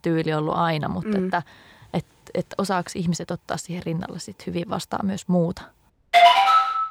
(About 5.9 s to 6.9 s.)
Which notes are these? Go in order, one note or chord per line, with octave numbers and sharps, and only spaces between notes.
F5
B5
G5
E6